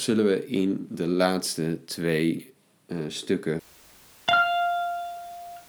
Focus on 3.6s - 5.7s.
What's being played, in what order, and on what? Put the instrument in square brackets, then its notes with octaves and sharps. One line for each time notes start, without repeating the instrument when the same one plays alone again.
[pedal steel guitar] F5 F6